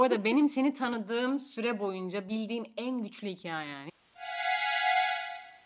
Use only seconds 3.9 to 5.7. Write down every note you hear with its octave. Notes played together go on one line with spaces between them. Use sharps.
F5 F#5 G#5 B6 C7